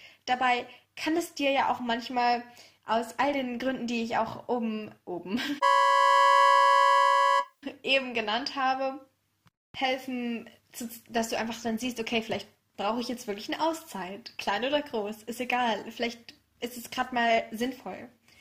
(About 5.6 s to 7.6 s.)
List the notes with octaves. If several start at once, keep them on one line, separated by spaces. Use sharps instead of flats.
C#5 B5 C6